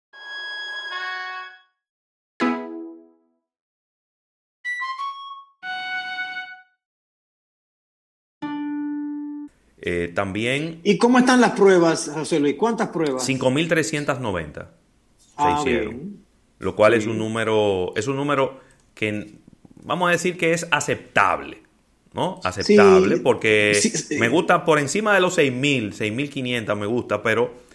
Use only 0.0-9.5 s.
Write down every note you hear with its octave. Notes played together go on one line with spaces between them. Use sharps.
G#6
F#4
B3 E4 G#4
B6
C6
C#6
F#5
D4